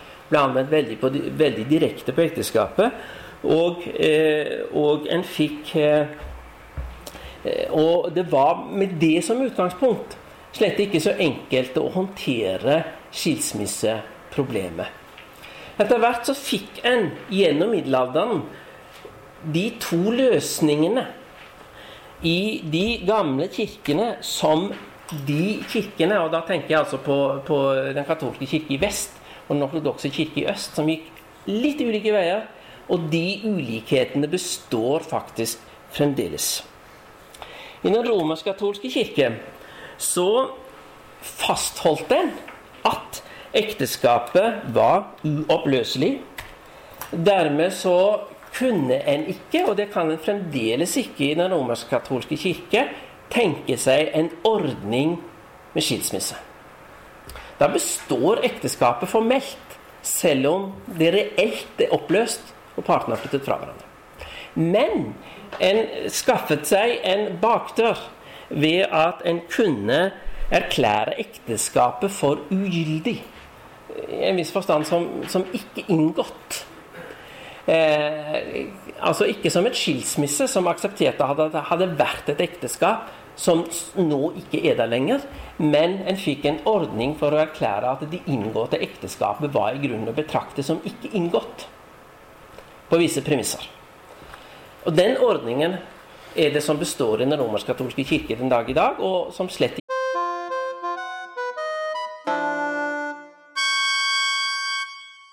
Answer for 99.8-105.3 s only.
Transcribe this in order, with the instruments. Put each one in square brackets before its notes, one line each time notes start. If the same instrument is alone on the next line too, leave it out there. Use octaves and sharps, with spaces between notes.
[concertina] C5
F4
C5
F4
F#5
B4
D#5
B5
[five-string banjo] F3 E4 [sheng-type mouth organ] D4
[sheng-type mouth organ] C#6 G6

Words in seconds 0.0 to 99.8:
ble anvendt veldig, på, veldig direkte på ekteskapet. Og, eh, og en fikk eh, Og det var med det som utgangspunkt slett ikke så enkelt å håndtere skilsmisseproblemet. Etter hvert så fikk en gjennom middelalderen de to løsningene i de gamle kirkene som de kirkene, og da tenker jeg altså på, på den katolske kirke i vest og den ortodokse kirke i øst, som gikk litt ulike veier, og de ulikhetene består faktisk fremdeles. I den romersk-katolske kirke så fastholdt en at ekteskapet var uoppløselig. Dermed så kunne en ikke, og det kan en fremdeles ikke i den romersk-katolske kirke, tenke seg en ordning med skilsmisse. Da består ekteskapet formelt, selv om det reelt er oppløst og partene har flyttet fra hverandre. Men en skaffet seg en bakdør ved at en kunne erklære ekteskapet for ugyldig. I en viss forstand som, som ikke inngått. Eh, altså ikke som et skilsmisse som aksepterte at det hadde vært et ekteskap som nå ikke er der lenger, men en fikk en ordning for å erklære at de inngåtte ekteskapet var i grunnen å betrakte som ikke inngått på visse premisser. Og Den ordningen er det som består i den romersk-katolske kirke den dag i dag, og som slett